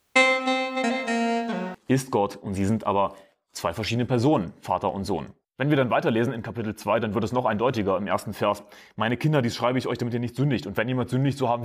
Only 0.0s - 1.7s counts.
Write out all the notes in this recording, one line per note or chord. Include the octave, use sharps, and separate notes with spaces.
C4
C4
C4
A#3
C4
A#3
A3
F#3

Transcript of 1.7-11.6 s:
ist Gott und sie sind aber zwei verschiedene Personen, Vater und Sohn. Wenn wir dann weiterlesen in Kapitel 2, dann wird es noch eindeutiger im ersten Vers. Meine Kinder, dies schreibe ich euch, damit ihr nicht sündigt. Und wenn jemand sündigt, so haben